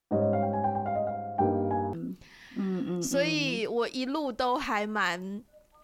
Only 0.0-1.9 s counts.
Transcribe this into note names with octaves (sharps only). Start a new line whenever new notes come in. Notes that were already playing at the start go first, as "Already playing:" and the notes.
G#2 G3 C#4 D#5
D#5
F5
G5
G#5
G5
G5
F5
D#5
F5
G2 G3 A#3 D#4 G5
G#5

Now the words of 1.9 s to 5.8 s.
嗯嗯，嗯，所以我一路都还蛮